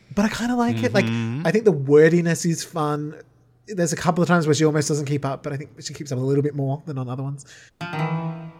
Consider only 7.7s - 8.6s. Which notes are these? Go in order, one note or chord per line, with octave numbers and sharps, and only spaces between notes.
F3
D#3
E3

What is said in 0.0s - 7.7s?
but I kind of like it. Like Mm-hmm. I think the wordiness is fun. There's a couple of times where she almost doesn't keep up, but I think she keeps up a little bit more than on other ones.